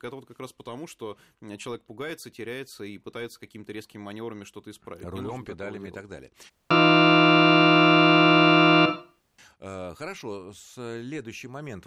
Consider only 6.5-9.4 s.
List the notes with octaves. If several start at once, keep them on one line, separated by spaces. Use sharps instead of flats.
E3 D#4 F4 D6 E6 F6